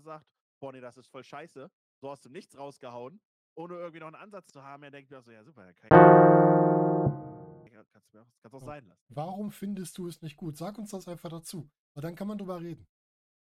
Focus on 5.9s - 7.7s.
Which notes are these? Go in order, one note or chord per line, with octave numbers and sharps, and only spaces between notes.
D#3 F3 F#4